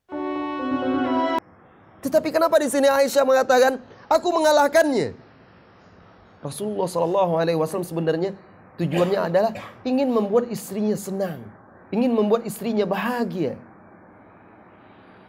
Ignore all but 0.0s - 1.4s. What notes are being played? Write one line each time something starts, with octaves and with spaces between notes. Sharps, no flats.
D4 F#4
D4
C4
C#4
C4
C#4
C4 E4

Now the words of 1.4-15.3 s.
Tetapi kenapa di sini Aisyah mengatakan, aku mengalahkannya? Rasulullah Shallallahu Alaihi Wasallam sebenarnya tujuannya adalah ingin membuat istrinya senang, ingin membuat istrinya bahagia.